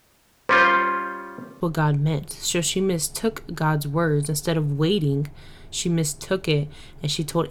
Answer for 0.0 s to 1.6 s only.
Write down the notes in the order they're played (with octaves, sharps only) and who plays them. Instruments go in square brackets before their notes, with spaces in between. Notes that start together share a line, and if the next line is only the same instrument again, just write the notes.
[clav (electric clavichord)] G3 C#4 F4 [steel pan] C5